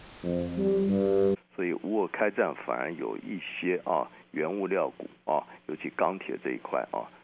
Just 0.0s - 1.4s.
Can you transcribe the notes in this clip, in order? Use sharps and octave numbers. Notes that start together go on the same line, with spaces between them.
F2
G3
G2